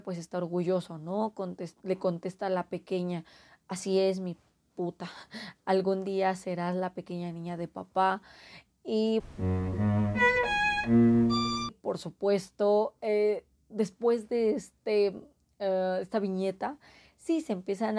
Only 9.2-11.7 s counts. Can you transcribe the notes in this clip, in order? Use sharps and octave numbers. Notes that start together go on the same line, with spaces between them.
F#2
G#2
B4
G#5
A#2
D6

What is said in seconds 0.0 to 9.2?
pues está orgulloso, ¿no? le contesta a la pequeña, así es mi puta, algún día serás la pequeña niña de papá y